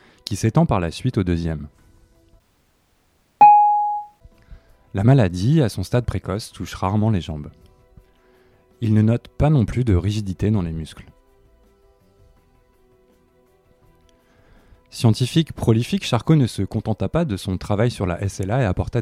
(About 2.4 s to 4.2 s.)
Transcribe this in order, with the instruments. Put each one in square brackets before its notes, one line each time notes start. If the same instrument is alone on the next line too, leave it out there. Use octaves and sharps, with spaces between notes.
[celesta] G#5